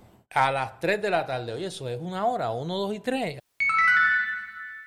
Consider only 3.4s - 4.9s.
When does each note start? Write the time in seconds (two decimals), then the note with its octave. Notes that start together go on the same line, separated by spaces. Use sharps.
3.60 C#7
3.69 E6
3.79 B6
3.88 F#6
3.97 A6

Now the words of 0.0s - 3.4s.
A las 3 de la tarde, oye, eso es una hora, 1, 2 y 3.